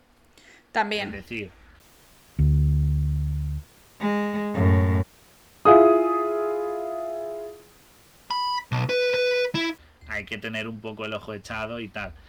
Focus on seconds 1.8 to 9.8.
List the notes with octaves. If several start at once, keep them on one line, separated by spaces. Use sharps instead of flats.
D2
G#3
F#2 A2
E4 F4 G#4 D#6
B5
B1
B4
B4
E4